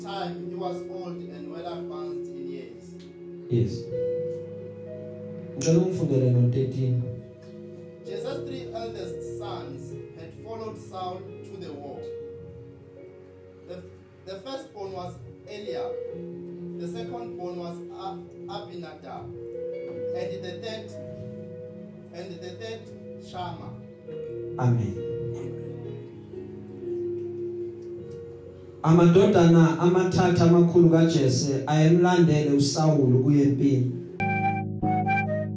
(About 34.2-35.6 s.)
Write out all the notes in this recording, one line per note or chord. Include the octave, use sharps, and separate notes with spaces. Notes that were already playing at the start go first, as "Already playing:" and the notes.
Already playing: G#2 D#3 F#3 G5
G#2 D#3 F#3 F#5
G5
D#5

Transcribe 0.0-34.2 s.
time he was old and well advanced in years. yes ngicela ungifundele no13 Jesse's three eldest sons had followed Saul to the war. The, the firstborn was Eliab, the secondborn was Ab- Abinadab, and the third and the third Shammah. amen. Amadodana amathathu amakhulu kaJese ayemlandele uSawulu kuyempini